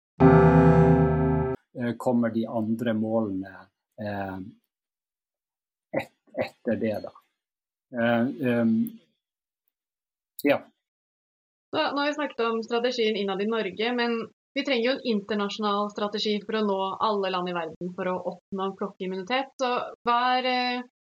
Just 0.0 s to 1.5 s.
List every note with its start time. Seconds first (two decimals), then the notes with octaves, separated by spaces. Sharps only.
0.20 D#2 C3 E3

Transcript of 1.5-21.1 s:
eh, kommer de andre målene eh, et, etter det, da. Uh, um, ja. Så, nå har vi snakket om strategien innad i Norge, men vi trenger jo en internasjonal strategi for å nå alle land i verden for å oppnå flokkimmunitet. Så er, eh,